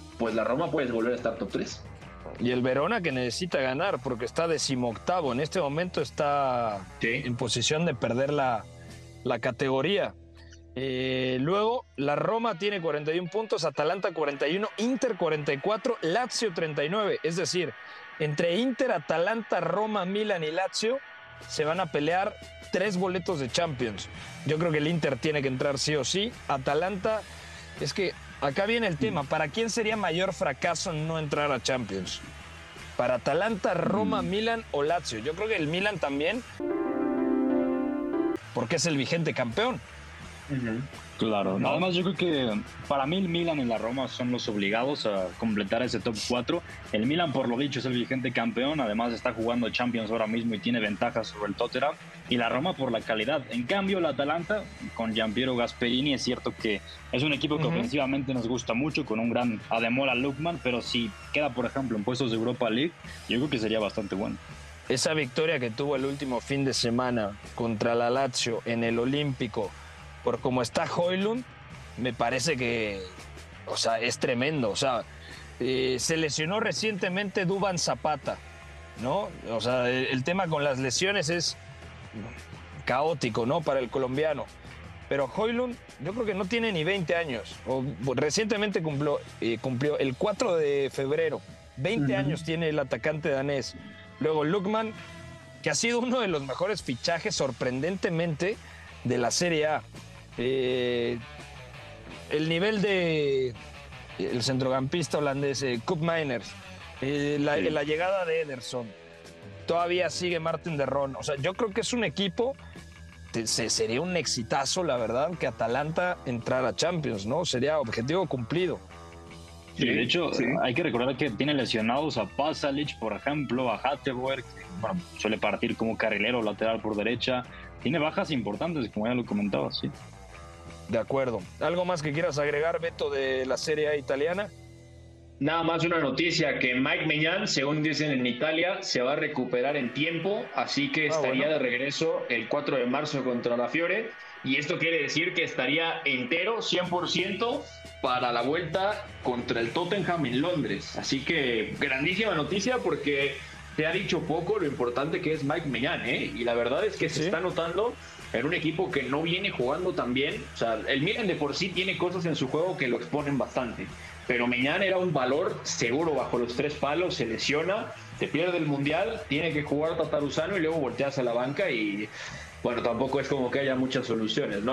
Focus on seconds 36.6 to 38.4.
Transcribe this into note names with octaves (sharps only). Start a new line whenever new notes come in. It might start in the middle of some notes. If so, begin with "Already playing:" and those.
Already playing: D4 F4
E4 G4
C4 E4
D4
C4 E4
D4 F4
E4 G4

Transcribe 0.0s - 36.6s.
pues la Roma puede volver a estar top 3. Y el Verona que necesita ganar porque está decimoctavo. En este momento está sí. en posición de perder la, la categoría. Eh, luego, la Roma tiene 41 puntos, Atalanta 41, Inter 44, Lazio 39. Es decir, entre Inter, Atalanta, Roma, Milan y Lazio se van a pelear tres boletos de Champions. Yo creo que el Inter tiene que entrar sí o sí. Atalanta, es que acá viene el tema. ¿Para quién sería mayor fracaso no entrar a Champions? ¿Para Atalanta, Roma, Milan o Lazio? Yo creo que el Milan también,